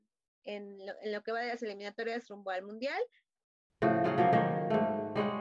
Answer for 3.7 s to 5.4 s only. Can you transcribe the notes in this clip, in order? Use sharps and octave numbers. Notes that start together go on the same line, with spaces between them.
A2 C#3 F3 F#4
F#3 F4 G#4 F#5
F3 F#3 A#3
D#3 A#3 C5 C#5
G#2 A3
G3 G#3 C#5 F#5